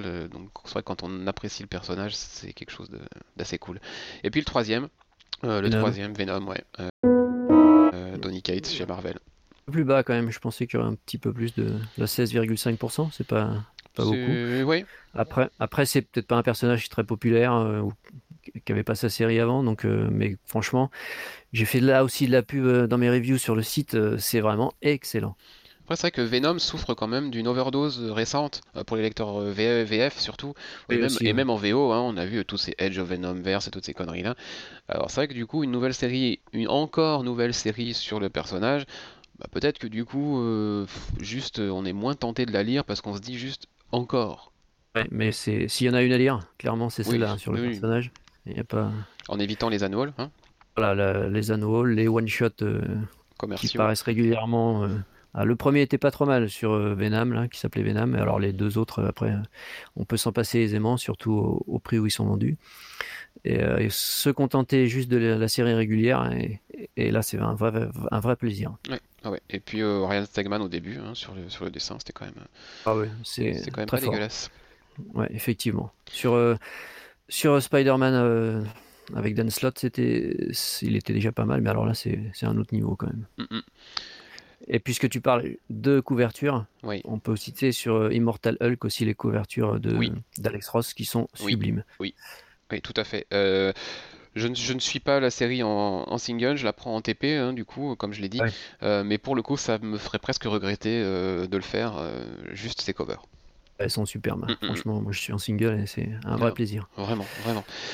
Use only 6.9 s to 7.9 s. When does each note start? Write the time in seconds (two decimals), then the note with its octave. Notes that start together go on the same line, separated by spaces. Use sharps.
7.03 B3
7.49 A#3 C#4 D#4 E4